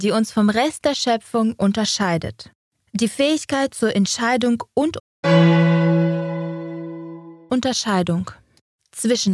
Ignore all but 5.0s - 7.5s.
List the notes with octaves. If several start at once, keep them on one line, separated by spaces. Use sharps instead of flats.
E3 B4 C#5